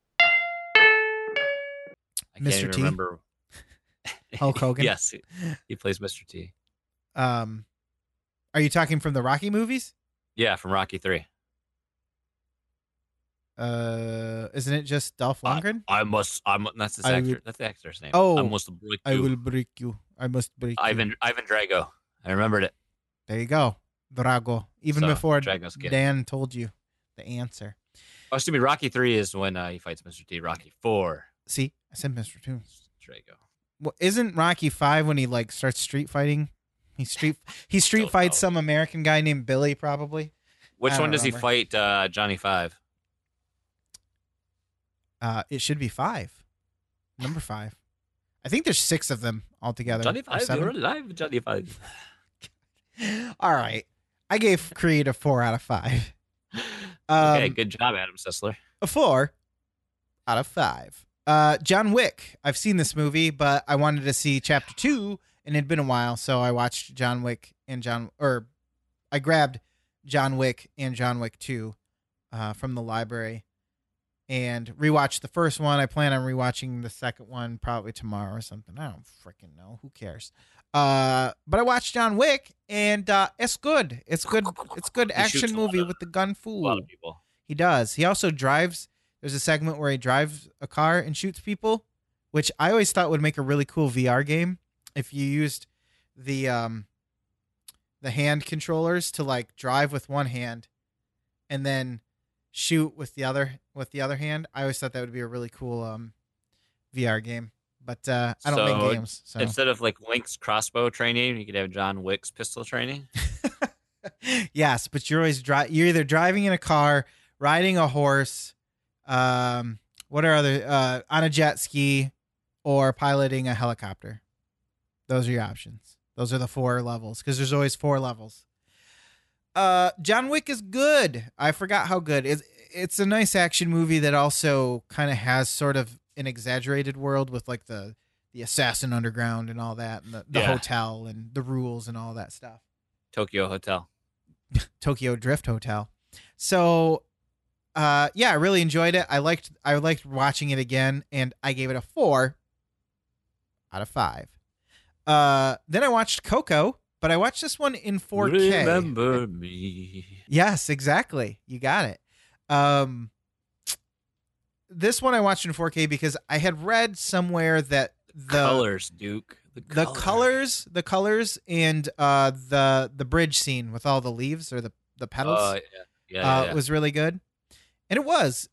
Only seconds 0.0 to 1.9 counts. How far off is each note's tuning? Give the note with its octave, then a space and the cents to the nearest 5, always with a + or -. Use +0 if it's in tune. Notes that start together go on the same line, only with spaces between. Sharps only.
F5 -20
A4 -15
C#5 +35